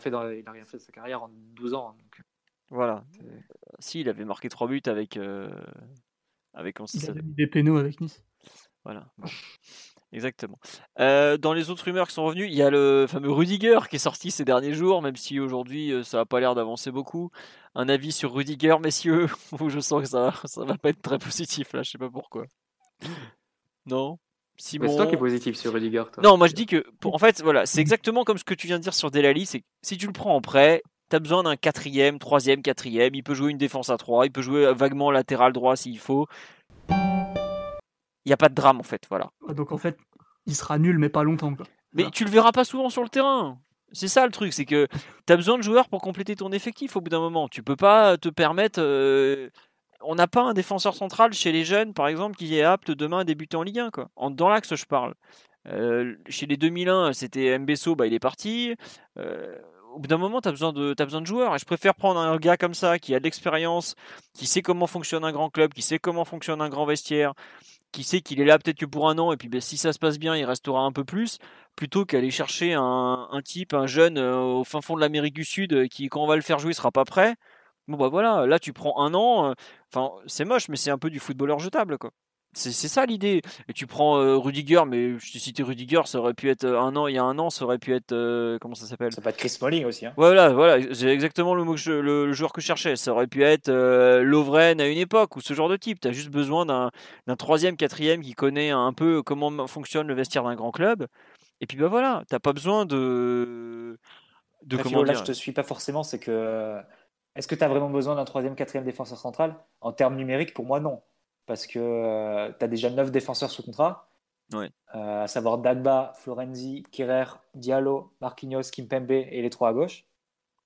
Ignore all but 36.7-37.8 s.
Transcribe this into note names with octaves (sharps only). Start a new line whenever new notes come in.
F#3 G3 G5
D5